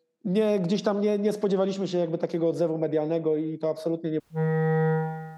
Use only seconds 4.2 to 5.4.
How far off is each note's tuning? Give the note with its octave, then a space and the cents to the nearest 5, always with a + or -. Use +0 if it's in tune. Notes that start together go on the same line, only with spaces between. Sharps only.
D#3 +35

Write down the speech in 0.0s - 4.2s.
nie, gdzieś tam nie, nie spodziewaliśmy się jakby takiego odzewu medialnego i to absolutnie nie